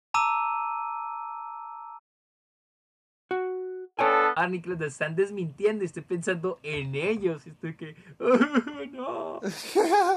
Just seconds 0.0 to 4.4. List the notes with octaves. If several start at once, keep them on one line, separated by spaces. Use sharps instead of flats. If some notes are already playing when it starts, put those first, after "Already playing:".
A5 A#5 D6 E6 D#7
F#4
B3 D4 A4 C#5 G5 G#5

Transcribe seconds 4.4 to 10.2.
y que los están desmintiendo, estoy pensando en ellos. y Estoy que. no.